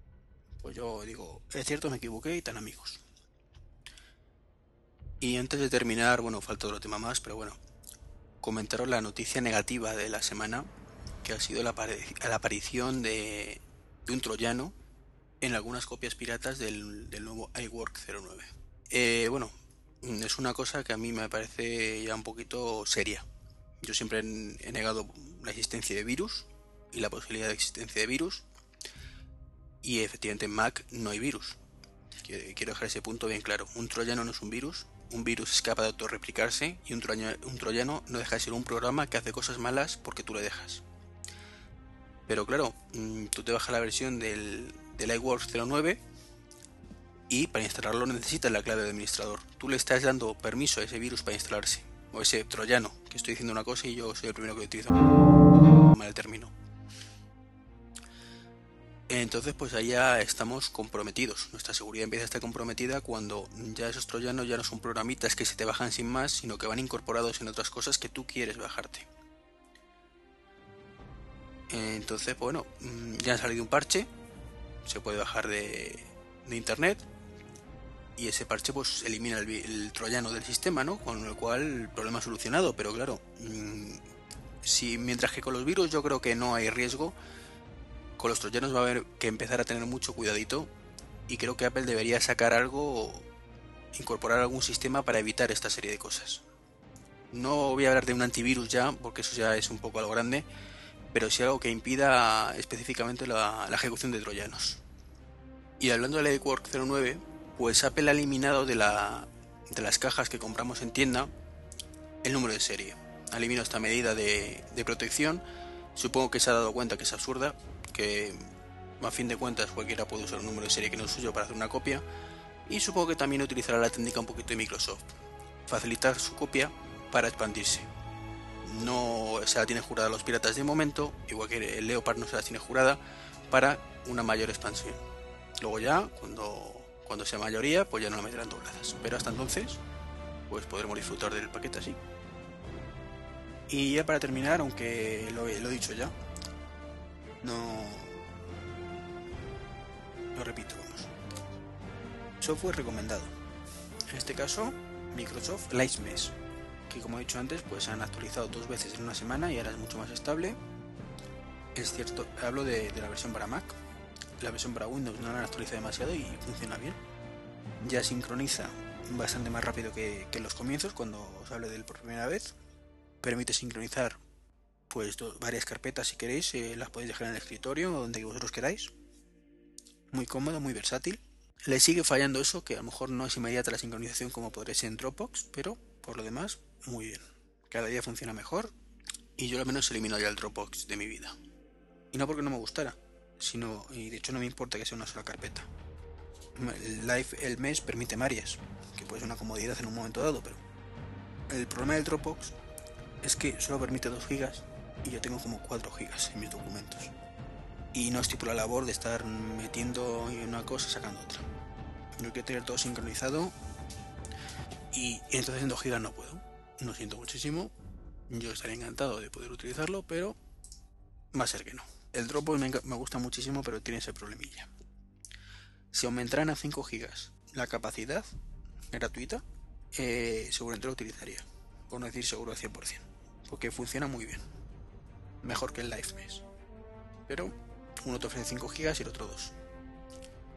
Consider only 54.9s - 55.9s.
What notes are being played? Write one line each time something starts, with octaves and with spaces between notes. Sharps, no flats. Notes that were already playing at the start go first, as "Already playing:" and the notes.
Already playing: F2
D3
F1
F1
D#3
A#3